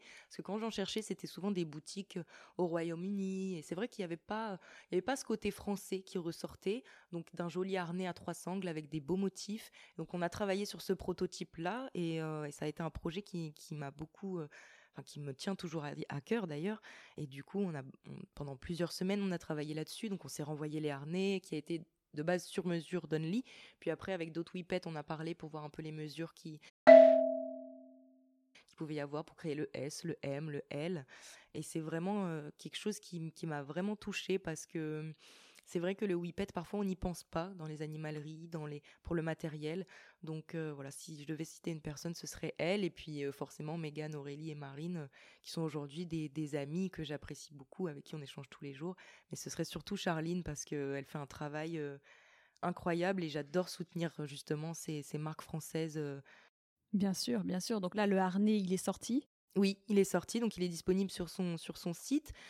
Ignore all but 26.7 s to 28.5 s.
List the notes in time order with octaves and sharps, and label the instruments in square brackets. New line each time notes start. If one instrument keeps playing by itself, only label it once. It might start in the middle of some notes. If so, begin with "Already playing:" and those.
[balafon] C4 D#5 E5